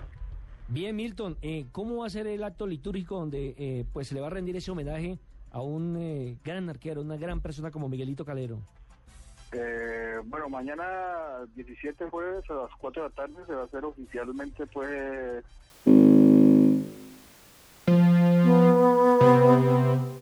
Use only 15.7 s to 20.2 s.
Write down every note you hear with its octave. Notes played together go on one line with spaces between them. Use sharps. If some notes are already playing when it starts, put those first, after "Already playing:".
G#1
F3
B3
C3